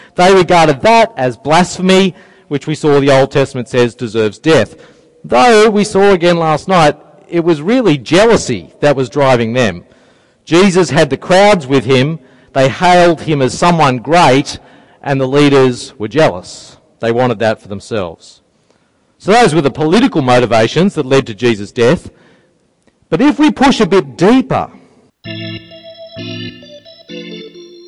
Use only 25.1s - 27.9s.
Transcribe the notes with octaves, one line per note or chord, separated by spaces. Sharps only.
A2 F3 A3 E4 E5
E5
A2 F3 B3 D4 F4
D5
E5
F3 A3 D4 F4 B4
A4
F4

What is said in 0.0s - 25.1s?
They regarded that as blasphemy, which we saw the Old Testament says deserves death. Though we saw again last night, it was really jealousy that was driving them. Jesus had the crowds with him. They hailed him as someone great, and the leaders were jealous. They wanted that for themselves. So those were the political motivations that led to Jesus' death. But if we push a bit deeper,